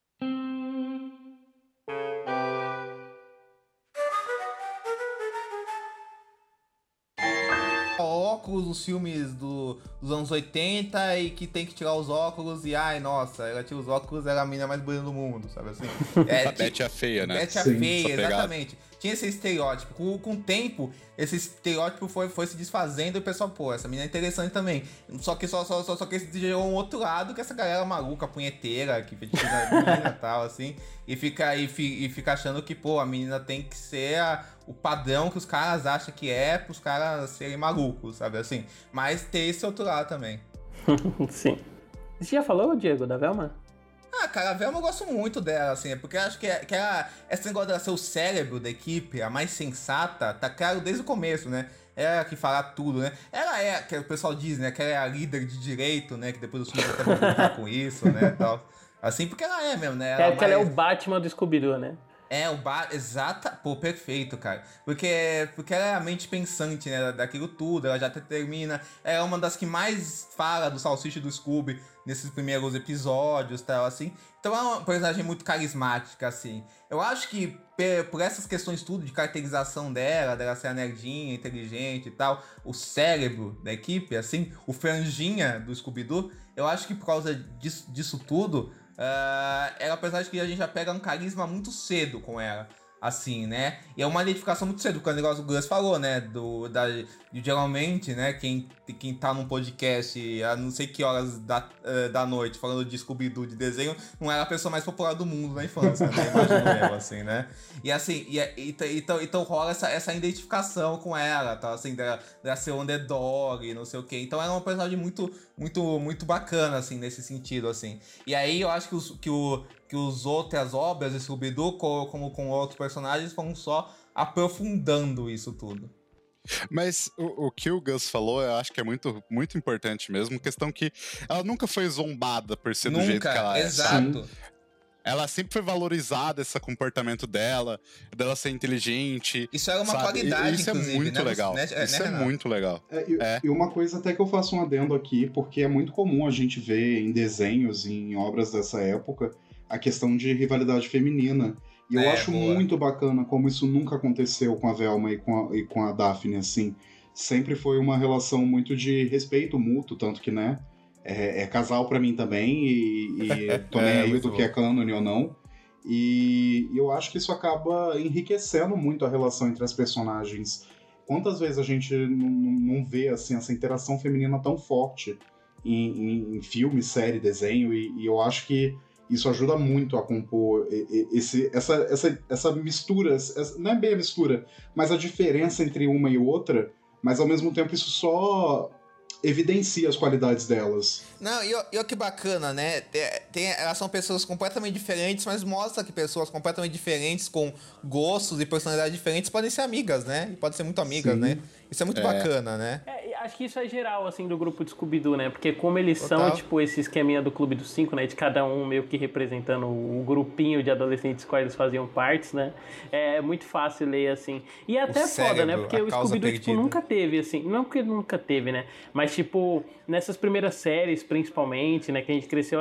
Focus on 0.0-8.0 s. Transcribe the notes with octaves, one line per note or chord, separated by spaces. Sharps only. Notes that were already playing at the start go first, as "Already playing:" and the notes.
C4
C#3 A4
C3 G4 B4 G5
D5
D#6
B4
F#5
G5
A#4
B4
A4
A#5
G#4
A5
E4 A#4 C#5 G5 G#5 A6 C7
A5 D#6 G6